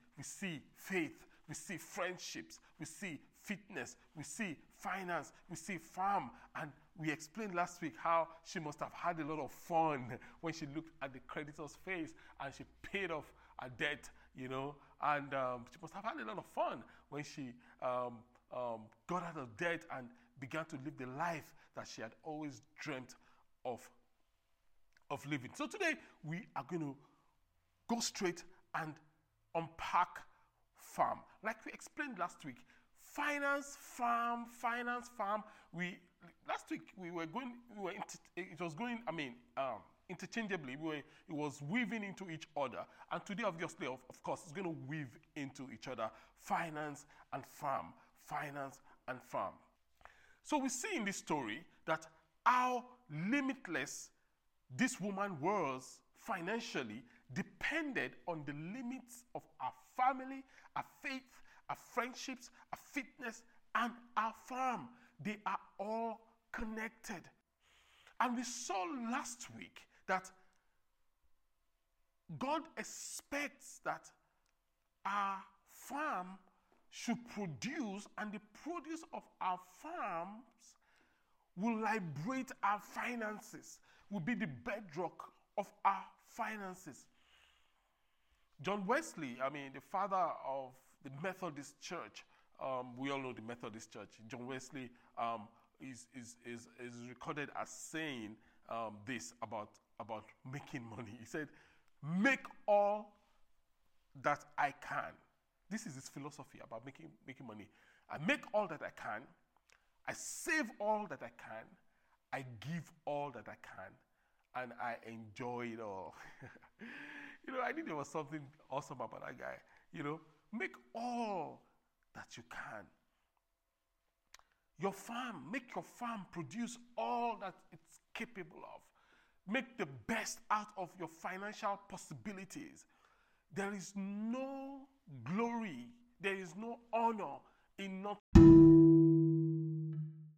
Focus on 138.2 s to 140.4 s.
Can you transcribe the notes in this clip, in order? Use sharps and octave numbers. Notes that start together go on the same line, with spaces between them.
D#3 E4